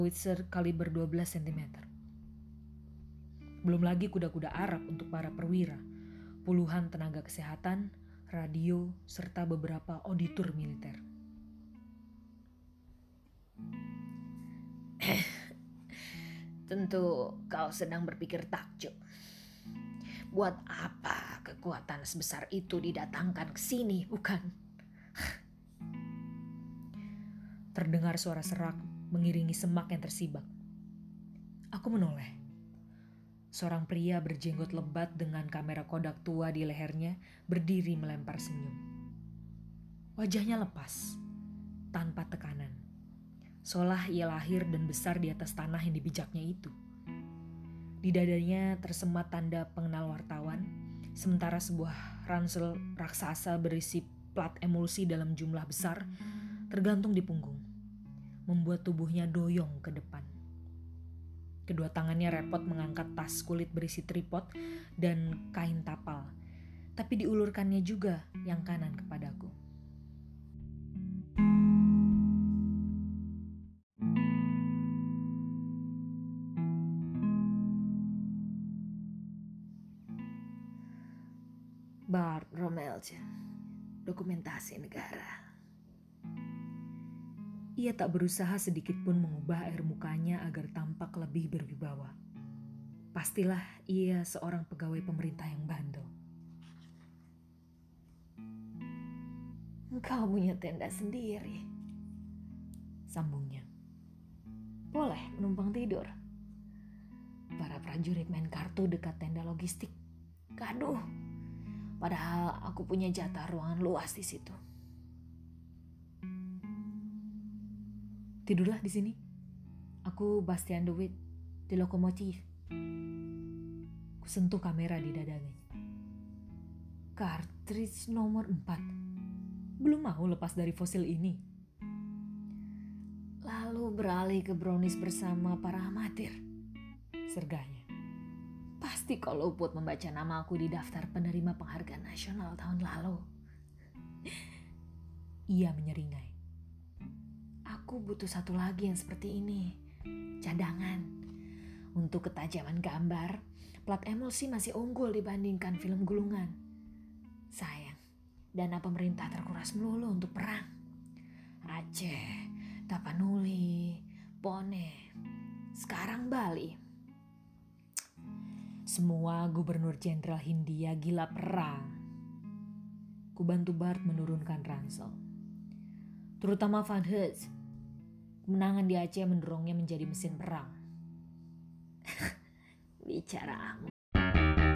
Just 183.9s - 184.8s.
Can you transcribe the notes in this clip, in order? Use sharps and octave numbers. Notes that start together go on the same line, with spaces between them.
F#2
D#2
D#2